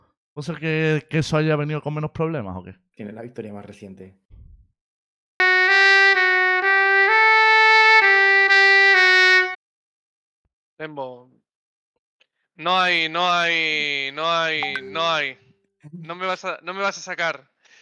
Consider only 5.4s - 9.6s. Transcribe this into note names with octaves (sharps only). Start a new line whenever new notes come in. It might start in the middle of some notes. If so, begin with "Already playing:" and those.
Already playing: F#4
G4
F#4
G4
A4
G4
G4
F#4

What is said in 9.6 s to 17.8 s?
Tembo. No hay, no hay, no hay, no hay. No me vas a, no me vas a sacar.